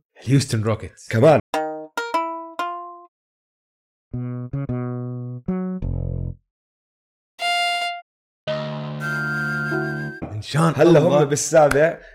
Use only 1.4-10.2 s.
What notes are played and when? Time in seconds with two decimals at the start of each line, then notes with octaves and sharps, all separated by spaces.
1.54 D#3
1.97 A#4
2.14 E4
2.59 F4
4.14 B2
4.53 C#3
4.69 B2
5.48 F#3
5.82 F1
7.40 F5
8.48 D2 D#5
9.01 F4 F6 G6
9.71 E4 F#4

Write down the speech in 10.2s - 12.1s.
إن شاء هلا الله هم بالسابع